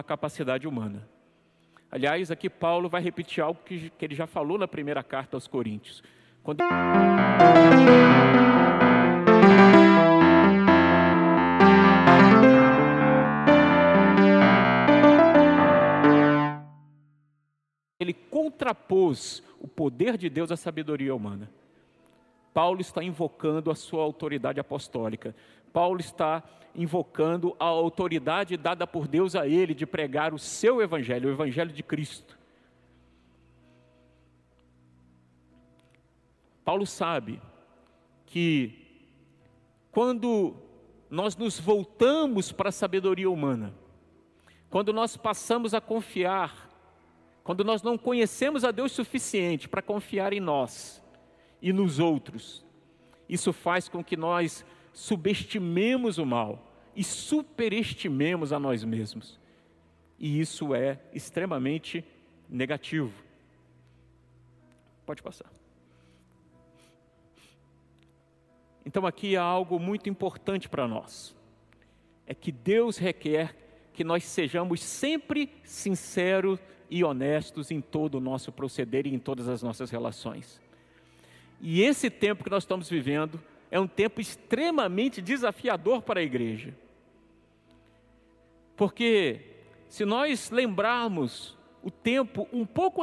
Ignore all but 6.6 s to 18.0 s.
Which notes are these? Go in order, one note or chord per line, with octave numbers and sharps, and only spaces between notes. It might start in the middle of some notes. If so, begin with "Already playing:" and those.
Already playing: F4 F5
F2
G3
B1
E3 F4 F5
E4 E5
E3
C4 C5
C2 B3 B4
C3
C2 B3 B4
F3
B1 B3 B4
F3
F3 A3 A4
G3 G4
B1
G3 G4
G3 E4
E3
F2
G3
F2 E4
F3
F2
F2
F2 G3 G4
F2
C3 F3 F4
G3 G4
C3 A3 A4
C4 C5
D2
D3
D2
D2
F2 D4 D5
F2
G3
G3
B1
B1
B1 D4 D5
D4 D5
B1
E4 E5
F2 D4 D5
G1
G1
D3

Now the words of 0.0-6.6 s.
capacidade humana. Aliás, aqui Paulo vai repetir algo que, que ele já falou na primeira carta aos Coríntios, quando